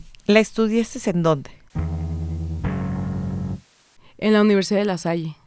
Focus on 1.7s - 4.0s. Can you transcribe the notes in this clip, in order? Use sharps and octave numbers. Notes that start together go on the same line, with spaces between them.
E2 D#3 A#3
G#1 F#2 C#3 F#3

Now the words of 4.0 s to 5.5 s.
En la Universidad de La Salle.